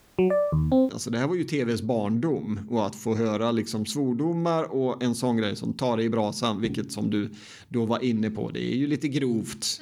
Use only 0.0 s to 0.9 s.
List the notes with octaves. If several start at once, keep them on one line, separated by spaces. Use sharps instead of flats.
F#3
D5
D#2
C4